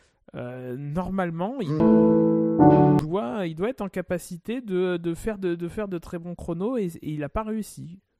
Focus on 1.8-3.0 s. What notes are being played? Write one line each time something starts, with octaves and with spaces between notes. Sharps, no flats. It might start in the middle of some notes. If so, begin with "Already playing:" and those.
Already playing: E3 A3 E4 B4
D3 F#3 D4 F#4